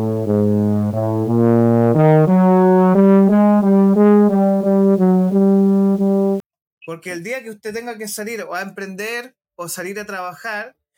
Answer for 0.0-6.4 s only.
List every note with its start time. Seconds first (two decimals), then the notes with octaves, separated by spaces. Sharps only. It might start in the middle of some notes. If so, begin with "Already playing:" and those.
Already playing: A2
0.27 G#2
0.93 A2
1.27 A#2
1.95 D#3
2.28 F#3
2.95 G3
3.29 G#3
3.63 G3
3.97 G#3
4.30 G3
4.64 G3
4.98 F#3
5.31 G3
5.98 G3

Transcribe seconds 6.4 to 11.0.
Porque el día que usted tenga que salir o a emprender o salir a trabajar